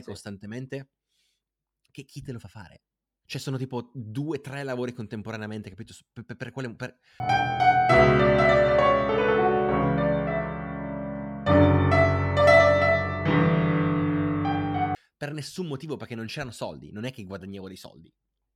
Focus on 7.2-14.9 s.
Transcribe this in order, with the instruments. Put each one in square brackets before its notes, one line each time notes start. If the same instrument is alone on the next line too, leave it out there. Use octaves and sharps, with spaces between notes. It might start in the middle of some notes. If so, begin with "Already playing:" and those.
Already playing: [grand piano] E1 F#5
G5
F#5
C#2 B2 E5
D5
E5
D5
D5
C#5
A4
B4
A4
F#4
C#2 C#3 E3 C#5
D5
E5
F#1 F#2 D3 D5
E5
D5
E5
D5
E5
G1 G2 E3
G5
F#5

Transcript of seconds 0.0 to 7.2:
costantemente che chi te lo fa fare? Cioè sono tipo due, tre lavori contemporaneamente, capito? Per, per, per, per,